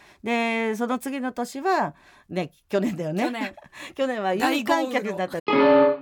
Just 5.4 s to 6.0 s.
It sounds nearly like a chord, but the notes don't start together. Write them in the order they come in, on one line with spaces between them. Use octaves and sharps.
G#4 C#4 D4